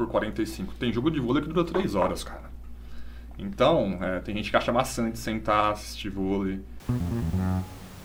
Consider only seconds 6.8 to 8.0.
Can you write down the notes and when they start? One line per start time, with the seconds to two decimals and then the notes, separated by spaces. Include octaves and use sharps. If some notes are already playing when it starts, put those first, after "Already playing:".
6.89 B2
7.00 F2
7.11 A#2
7.22 E2
7.33 F#2